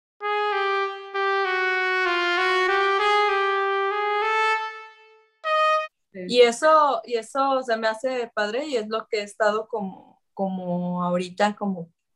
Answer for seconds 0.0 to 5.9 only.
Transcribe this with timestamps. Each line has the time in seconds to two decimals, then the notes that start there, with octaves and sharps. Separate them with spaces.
0.22 G#4
0.52 G4
1.14 G4
1.45 F#4
2.06 F4
2.38 F#4
2.68 G4
2.99 G#4
3.29 G4
3.91 G#4
4.22 A4
5.45 D#5